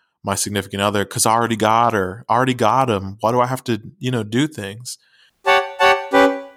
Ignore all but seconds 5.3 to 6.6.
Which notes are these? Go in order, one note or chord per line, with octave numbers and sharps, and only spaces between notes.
G4 C#5 F#5 A5
G4 C#5 F#5 A5
C#4 G4 B4